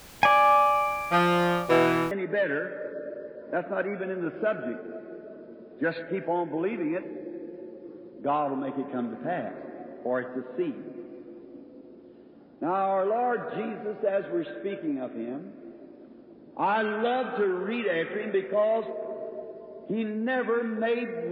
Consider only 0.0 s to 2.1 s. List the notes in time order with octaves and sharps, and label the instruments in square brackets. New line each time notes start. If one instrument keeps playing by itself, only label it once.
[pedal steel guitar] D5 G#5
[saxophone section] F3
B2 E3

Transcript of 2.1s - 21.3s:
any better. That's not even in the subject. Just keep on believing it. God will make it come to pass Or it to see. Now our Lord Jesus, as we're speaking of Him, I love to read after Him because He never made